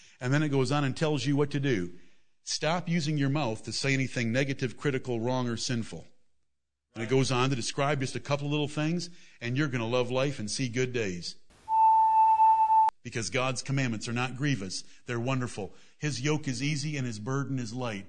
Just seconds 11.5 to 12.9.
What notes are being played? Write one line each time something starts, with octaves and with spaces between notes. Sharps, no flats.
A5